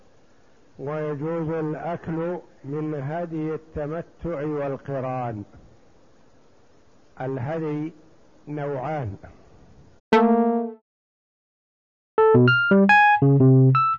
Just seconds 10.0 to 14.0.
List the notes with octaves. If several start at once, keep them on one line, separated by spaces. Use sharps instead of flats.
A3 A#3
A4
B2
F6
G3
G#5
C#3
C3
E6